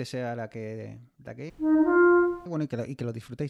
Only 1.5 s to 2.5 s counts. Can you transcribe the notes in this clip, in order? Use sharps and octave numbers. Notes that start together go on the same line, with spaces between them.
D#4
D#4
F4